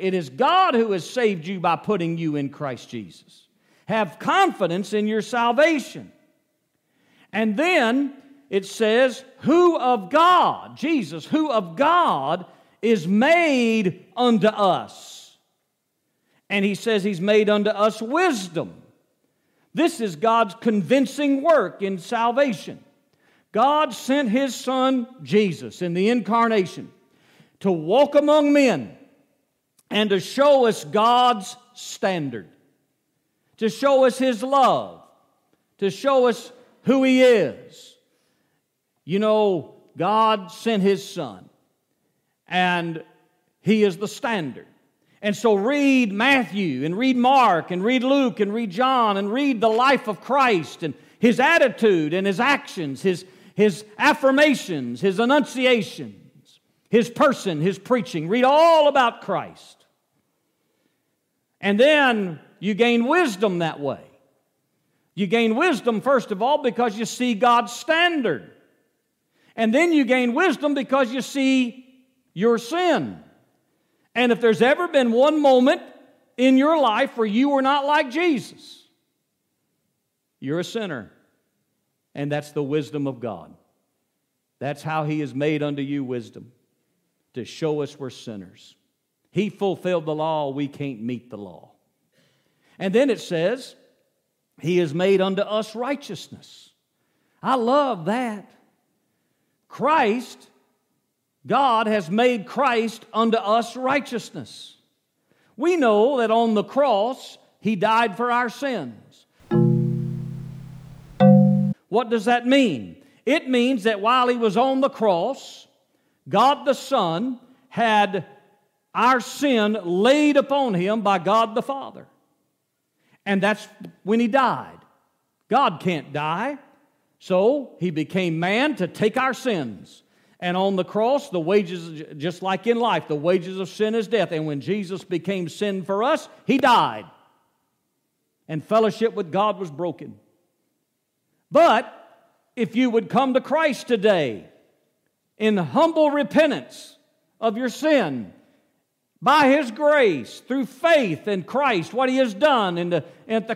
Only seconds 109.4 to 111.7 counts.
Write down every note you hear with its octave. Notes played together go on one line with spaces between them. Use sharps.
C3 E3 A3 F4
D3 G3 C5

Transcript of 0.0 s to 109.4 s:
It is God who has saved you by putting you in Christ Jesus. Have confidence in your salvation. And then it says, Who of God, Jesus, who of God is made unto us. And he says he's made unto us wisdom This is God's convincing work in salvation. God sent His Son, Jesus, in the incarnation to walk among men and to show us God's standard, to show us His love, to show us who He is. You know, God sent His Son, and He is the standard. And so read Matthew and read Mark and read Luke and read John and read the life of Christ and his attitude and his actions, his, his affirmations, his enunciations, his person, his preaching. Read all about Christ. And then you gain wisdom that way. You gain wisdom, first of all, because you see God's standard. And then you gain wisdom because you see your sin. And if there's ever been one moment in your life where you were not like Jesus, you're a sinner. And that's the wisdom of God. That's how He has made unto you wisdom to show us we're sinners. He fulfilled the law, we can't meet the law. And then it says, He has made unto us righteousness. I love that. Christ God has made Christ unto us righteousness. We know that on the cross, He died for our sins.